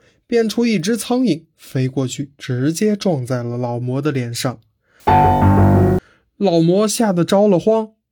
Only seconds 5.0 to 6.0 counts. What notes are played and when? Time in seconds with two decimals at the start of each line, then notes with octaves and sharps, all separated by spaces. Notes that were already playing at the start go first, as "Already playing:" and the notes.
5.07 G1 F#5 A5
5.25 G1
5.42 G2
5.57 G1
5.74 F#3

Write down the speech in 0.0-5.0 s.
变出一只苍蝇飞过去，直接撞在了老魔的脸上。